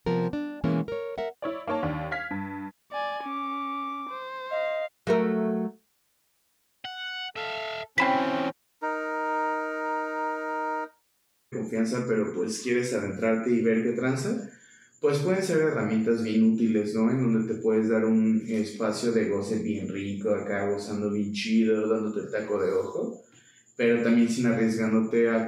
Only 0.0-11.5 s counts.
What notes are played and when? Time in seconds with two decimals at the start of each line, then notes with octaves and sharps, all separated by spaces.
0.06 C3 F3 B3 A#4
0.33 D4
0.64 B2 E3 G#3 A#3 B3 C#4
0.88 A#4 C#5
1.18 A#4 E5 F#5
1.42 E4 C#5 D5
1.67 A#3 D#4 C#5 A5
1.83 D#2 D4
2.11 F5 F6 G#6 B6
2.31 G2
2.92 D5 G#5
3.24 C#4 D6
4.09 C5
4.51 D#5 F5
5.07 F#3 A3 A#4
6.85 F#5
7.36 A4 E5 F5
7.98 E3 F#3 C4 C#4 G5 B5 B6
8.82 D#4 A#4